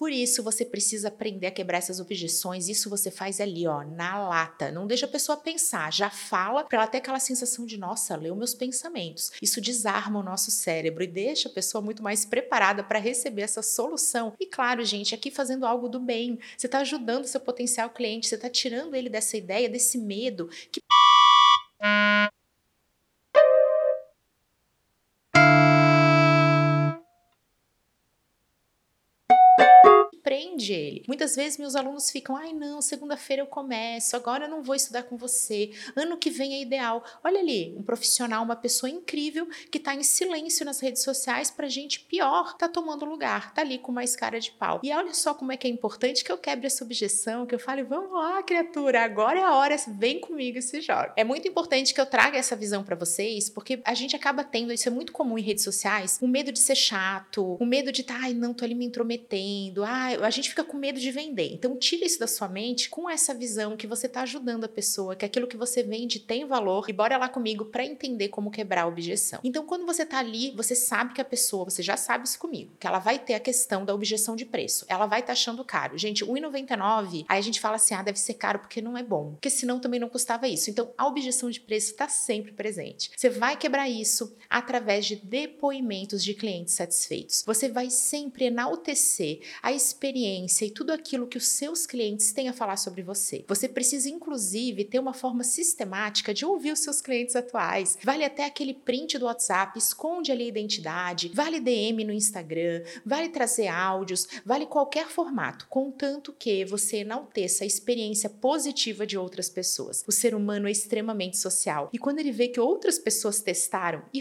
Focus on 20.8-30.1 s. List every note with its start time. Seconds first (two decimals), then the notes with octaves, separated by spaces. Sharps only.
20.90 B5 C#6 D6
21.82 G#3
23.35 C5 D5 D#5
25.35 D3 E4 F5
29.30 F#5
29.58 C5 D5 E5 F#5
29.84 F#4 G#4 F5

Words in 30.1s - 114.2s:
prende ele. Muitas vezes meus alunos ficam, ai não, segunda-feira eu começo, agora eu não vou estudar com você, ano que vem é ideal. Olha ali, um profissional, uma pessoa incrível que está em silêncio nas redes sociais para gente pior, tá tomando lugar, tá ali com mais cara de pau. E olha só como é que é importante que eu quebre essa objeção, que eu fale, vamos lá, criatura, agora é a hora, vem comigo e se joga. É muito importante que eu traga essa visão para vocês, porque a gente acaba tendo, isso é muito comum em redes sociais, o medo de ser chato, o medo de, tá, ai, não, tô ali me intrometendo, ai, a gente fica com medo de vender. Então, tira isso da sua mente com essa visão que você tá ajudando a pessoa, que aquilo que você vende tem valor e bora lá comigo para entender como quebrar a objeção. Então, quando você tá ali, você sabe que a pessoa, você já sabe isso comigo, que ela vai ter a questão da objeção de preço. Ela vai estar tá achando caro. Gente, R$1,99, aí a gente fala assim, ah, deve ser caro porque não é bom. Porque senão também não custava isso. Então, a objeção de preço está sempre presente. Você vai quebrar isso através de depoimentos de clientes satisfeitos. Você vai sempre enaltecer a experiência e tudo aquilo que os seus clientes têm a falar sobre você. Você precisa, inclusive, ter uma forma sistemática de ouvir os seus clientes atuais. Vale até aquele print do WhatsApp, esconde ali a identidade, vale DM no Instagram, vale trazer áudios, vale qualquer formato, contanto que você enalteça a experiência positiva de outras pessoas. O ser humano é extremamente social e quando ele vê que outras pessoas testaram e